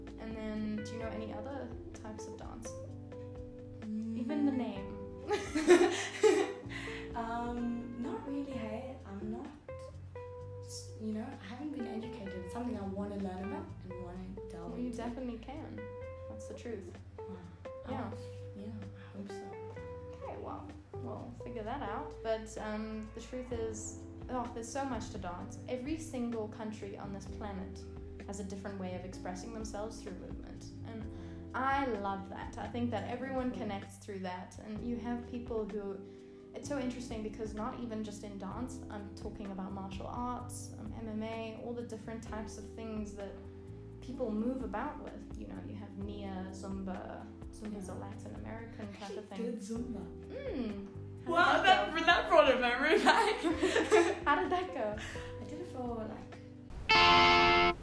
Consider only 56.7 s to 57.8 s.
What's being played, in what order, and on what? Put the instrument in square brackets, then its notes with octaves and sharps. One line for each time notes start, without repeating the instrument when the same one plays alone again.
[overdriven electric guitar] F4 A4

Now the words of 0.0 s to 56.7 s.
And then, do you know any other types of dance? Mm. Even the name. um, not really. Hey, I'm not. You know, I haven't been educated. It's something I want to learn about and want to delve Well, you definitely can. That's the truth. Wow. Yeah. Oh, yeah. I hope so. Okay, well, we'll figure that out. But um, the truth is, oh, there's so much to dance. Every single country on this planet has a different way of expressing themselves through movement. And I love that. I think that everyone connects through that. And you have people who. It's so interesting because not even just in dance, I'm talking about martial arts, um, MMA, all the different types of things that people move about with. You know, you have Nia, Zumba. Zumba's a Latin American type of thing. Good Zumba. Mm. How Wow, that, that that brought a memory back. How did that go? I did it for like